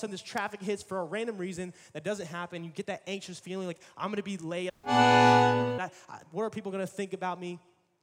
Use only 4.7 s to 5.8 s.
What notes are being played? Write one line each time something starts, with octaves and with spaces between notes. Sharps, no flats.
A#2 B3 D4 G#4 F#5